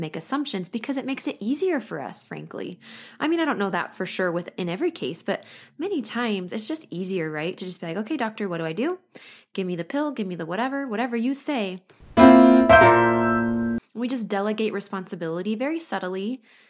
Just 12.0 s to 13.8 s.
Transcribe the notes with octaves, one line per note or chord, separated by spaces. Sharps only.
A#3 C4 E4 F4
A#3 C5 E5 G6
A#2 A4 A#4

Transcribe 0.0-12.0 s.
make assumptions because it makes it easier for us, frankly. I mean, I don't know that for sure with in every case, but many times it's just easier, right? To just be like, okay, doctor, what do I do? Give me the pill, give me the whatever, whatever you say.